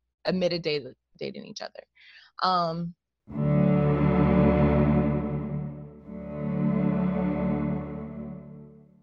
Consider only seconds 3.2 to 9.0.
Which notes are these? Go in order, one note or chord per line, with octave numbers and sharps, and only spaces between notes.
D2 D3 F#3
D2 D3 F#3 A3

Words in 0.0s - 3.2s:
admitted dated dating each other. Um